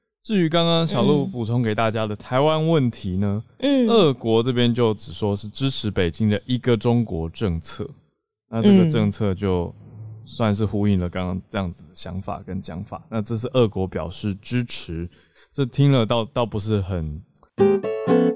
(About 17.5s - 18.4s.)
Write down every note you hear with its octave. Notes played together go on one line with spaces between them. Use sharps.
D#2 G#3 G4 C5
A4 C#5 E5
F3 A3 B3 C#4 F#4 A4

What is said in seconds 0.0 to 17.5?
至于刚刚小鹿补充给大家的台湾问题呢？嗯，俄国这边就只说是支持北京的一个中国政策。那这个政策就算是呼应了刚刚这样子的想法跟讲法。那这是俄国表示支持，这听了倒倒不是很